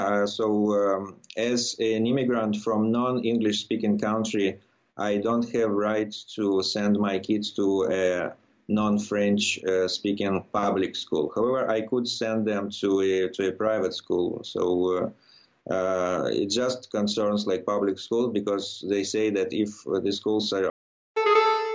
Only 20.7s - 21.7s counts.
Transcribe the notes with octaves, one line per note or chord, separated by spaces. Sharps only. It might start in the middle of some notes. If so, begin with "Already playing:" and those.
A4
G#4
A4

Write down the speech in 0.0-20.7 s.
Uh, so um, as an immigrant from non-English speaking country, I don't have right to send my kids to a non-French uh, speaking public school. However, I could send them to a to a private school. So uh, it just concerns like public schools because they say that if the schools are,